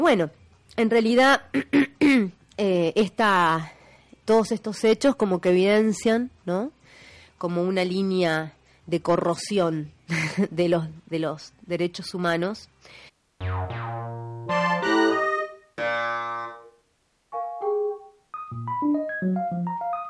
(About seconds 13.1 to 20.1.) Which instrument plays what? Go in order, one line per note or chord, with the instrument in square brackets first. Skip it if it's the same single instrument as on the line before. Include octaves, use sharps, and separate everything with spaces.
[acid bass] F#2
A#2
[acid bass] F3 [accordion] D5 A5 C6
[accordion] A2 A#5 F#6 [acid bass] G4
[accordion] D#5
[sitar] A#2
[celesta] A#4 F5 G#5 C#6
G4 G#4 G5 C#6
[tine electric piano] D#6
A#2
B5
D4
D#5
G#6
F#3
F5
F3
A#5
F5
D#6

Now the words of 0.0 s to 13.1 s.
bueno, en realidad, eh, esta, todos estos hechos como que evidencian, ¿no? Como una línea de corrosión de los, de los derechos humanos.